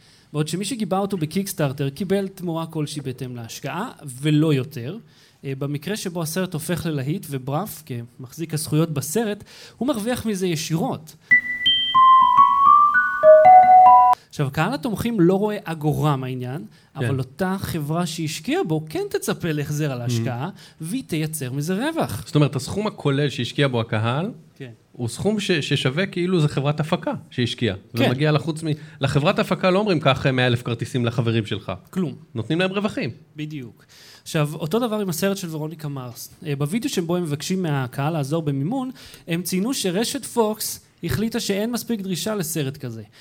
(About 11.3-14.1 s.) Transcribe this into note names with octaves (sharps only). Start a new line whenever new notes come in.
B6
G7
C6
B5
C#6
D6
F#6
D#5
F#5
F#5
B5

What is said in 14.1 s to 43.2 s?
עכשיו, קהל התומכים לא רואה אגורה מהעניין, כן. אבל אותה חברה שהשקיעה בו כן תצפה להחזר על ההשקעה, mm-hmm. והיא תייצר מזה רווח. זאת אומרת, הסכום הכולל שהשקיע בו הקהל, כן. הוא סכום ש, ששווה כאילו זה חברת הפקה שהשקיעה. כן. ומגיע לחוץ מ... לחברת הפקה לא אומרים קח 100 אלף כרטיסים לחברים שלך. כלום. נותנים להם רווחים. בדיוק. עכשיו, אותו דבר עם הסרט של ורוניקה מרס. אה, בווידאו שבו הם מבקשים מהקהל לעזור במימון, הם ציינו שרשת פוקס החליטה שאין מספיק דרישה לסרט כזה.